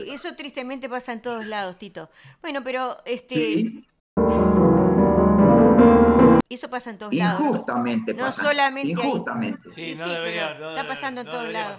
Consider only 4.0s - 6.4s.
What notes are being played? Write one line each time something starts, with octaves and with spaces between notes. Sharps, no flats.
D#2 G3 A3
F#3 G#3
C#3 E3 F#3
F#3
D#2 G3
F#3 G#3
C#3 E3 G3
A#3
A3 B3
D#2 A#3 C4
C#3 E3 A#3 C4